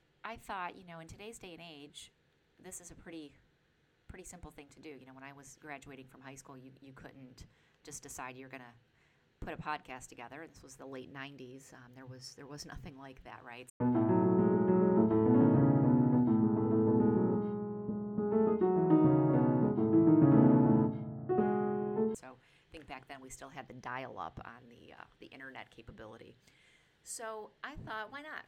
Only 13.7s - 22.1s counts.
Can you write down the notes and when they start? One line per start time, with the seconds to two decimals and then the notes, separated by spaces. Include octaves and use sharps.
13.80 B2 B3
13.94 A2 A3
14.09 F#3
14.23 F#3
14.39 G#3
14.53 G#3
14.68 F#3
14.81 G#3
14.96 A2 A3
15.10 A2 A3
15.25 B2 B3
15.34 C#4
15.40 D#3 D#4
15.54 C#3 C#4
15.84 B2 B3
16.13 B2 B3
16.27 A2 A3
16.43 G#3
16.56 A2 A3
16.64 B3
16.71 A2 A3
16.87 B2 B3
17.00 G#3
17.15 F#3
17.30 G#3
17.88 G#3
18.17 G#3 G#4
18.31 A3 A4
18.47 G#3 G#4
18.61 F#3 F#4
18.76 E3 E4
18.90 D#3 D#4
19.04 C#3 C#4
19.29 C#4
19.33 B2 B3
19.62 G#3
19.77 A2 A3
19.93 E3 E4
20.07 D#3 D#4
20.21 C#3 C#4
20.31 A3
20.36 B2 B3
20.50 B2 B3
20.65 A2 A3
21.29 F#4
21.38 G#3 G#4
21.96 A3 A4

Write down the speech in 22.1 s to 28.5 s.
So I think back then we still had the dial-up on the uh, the internet capability. So I thought, why not?